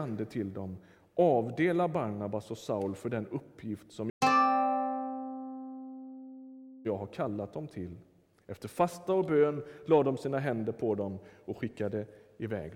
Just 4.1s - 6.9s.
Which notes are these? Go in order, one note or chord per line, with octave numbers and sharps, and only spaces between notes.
C4 D5